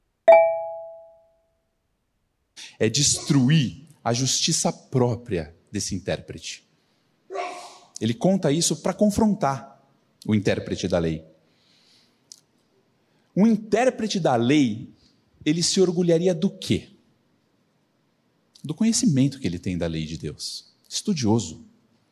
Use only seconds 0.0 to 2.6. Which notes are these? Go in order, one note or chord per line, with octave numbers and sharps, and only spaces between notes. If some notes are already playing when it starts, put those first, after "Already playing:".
E5 G#5